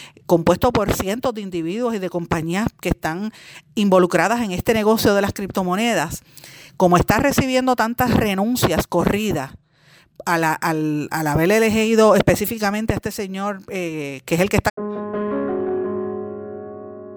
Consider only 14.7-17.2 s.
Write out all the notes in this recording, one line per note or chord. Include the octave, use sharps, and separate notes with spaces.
G#3
G#3
G#3
C#4
F#4
F#4
G#3